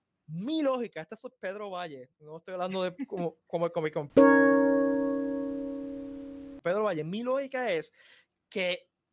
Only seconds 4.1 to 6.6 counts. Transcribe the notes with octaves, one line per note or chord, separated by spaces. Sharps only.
C#4 D#4 A#4 C#5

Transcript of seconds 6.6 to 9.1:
Pedro Valle. Mi lógica es que